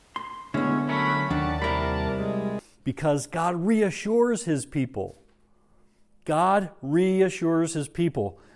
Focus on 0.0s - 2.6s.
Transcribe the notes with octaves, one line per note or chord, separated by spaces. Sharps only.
C6
D3 G#3 A3 B3 C#4 E4 C#5
F#3 A3 C#4 A#4 E5 F#5 B5
D#2 D#3 D4 D5 F#5 A5
C3 G3 E4 A#4 A#5 B5
G#3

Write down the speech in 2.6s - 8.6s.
because God reassures his people. God reassures his people.